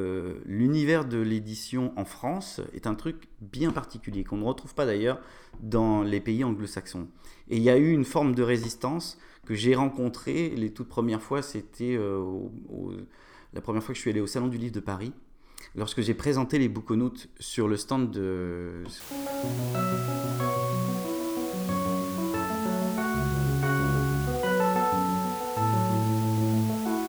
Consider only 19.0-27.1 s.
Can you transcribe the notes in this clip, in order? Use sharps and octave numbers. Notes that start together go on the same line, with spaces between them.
C#4
C#4
B2
B2
F#3 E5 E6
B2
C#4
B2
B3 C#5 C#6
B2
F#3
B3
E4
E4
B3
F#3
F#2 C#5 C#6
F#2
F#3
E4
F#2 A4 A5
A3
F#3
A3
A3 F#4 F#5
C#2
C#2
C#3
C#3 F#4 F#5
C#2
C#3
C#2
B3
F#3 B4 B5
F#3 A4 A5
B3 A4 A5
F#2
F#3
B3
B3
A2 A4 A5
F#3
A2
A2
A2
A2
A3
A3
E4 F#4 F#5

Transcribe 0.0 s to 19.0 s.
l'univers de l'édition en France est un truc bien particulier, qu'on ne retrouve pas d'ailleurs dans les pays anglo-saxons. Et il y a eu une forme de résistance que j'ai rencontré les toutes premières fois, c'était euh, la première fois que je suis allé au Salon du Livre de Paris, lorsque j'ai présenté les Bouconautes sur le stand de.